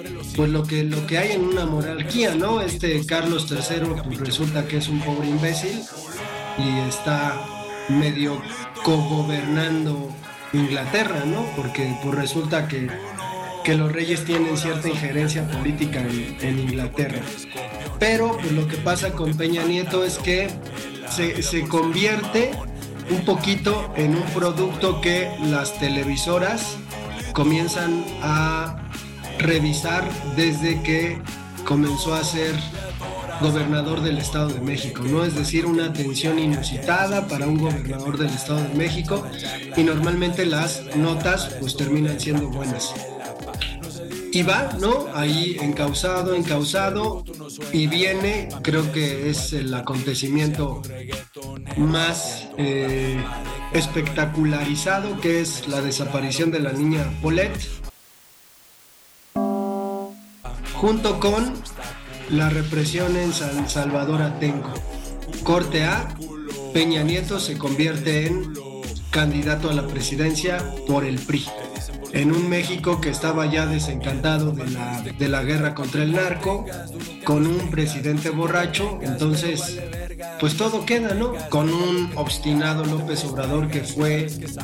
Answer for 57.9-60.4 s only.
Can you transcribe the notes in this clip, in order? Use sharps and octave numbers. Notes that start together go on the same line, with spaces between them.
G3 G#3